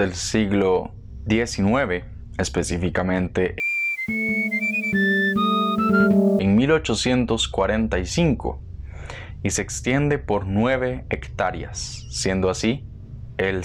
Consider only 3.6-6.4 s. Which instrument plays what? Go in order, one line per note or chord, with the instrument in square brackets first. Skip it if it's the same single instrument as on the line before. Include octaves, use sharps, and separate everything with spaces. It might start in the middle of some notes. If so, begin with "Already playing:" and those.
Already playing: [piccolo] D7
C7
[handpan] A3 [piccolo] C#7
[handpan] G#3
[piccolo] C7
D7
D#7
D7
[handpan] G3 [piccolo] A6
[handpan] A3 [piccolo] D#6
[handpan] A3 [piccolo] E6
[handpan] G3
[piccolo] F6
[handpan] G#3
G3